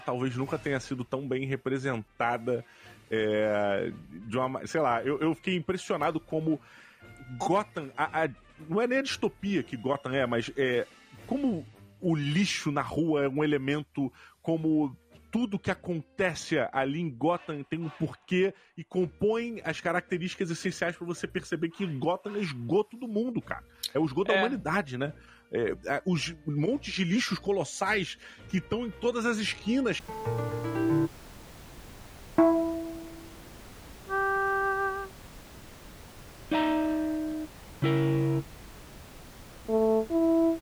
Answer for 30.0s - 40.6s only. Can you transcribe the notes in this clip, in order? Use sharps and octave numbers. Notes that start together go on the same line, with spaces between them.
A3
A#2
D4
A#2
E4
G4
D3
E4
G4
D#4 D5 E5 A#5
C#3 E4 A#4
A3
E4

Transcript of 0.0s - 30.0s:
talvez nunca tenha sido tão bem representada. é, de uma, sei lá, eu, eu fiquei impressionado como Gotham. a- a- não é nem a distopia que Gotham é, mas é como o lixo na rua é um elemento, como tudo que acontece ali em Gotham tem um porquê e compõe as características essenciais pra você perceber que Gotham é esgoto do mundo, cara. É o esgoto da É. humanidade, né? É, os montes de lixos colossais que estão em todas as esquinas,